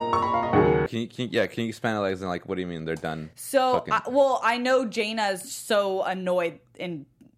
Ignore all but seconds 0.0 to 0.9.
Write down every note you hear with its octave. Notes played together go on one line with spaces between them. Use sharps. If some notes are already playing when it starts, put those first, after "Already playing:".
Already playing: A#2 D#4 A#5
C#6
B5
F5
D#5
D#2 C#3 F#3 A#3 F#5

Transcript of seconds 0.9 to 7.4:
Can you? Can you yeah. Can you expand on like, as in, like what do you mean they're done? So. I, well, I know Jayna is so annoyed and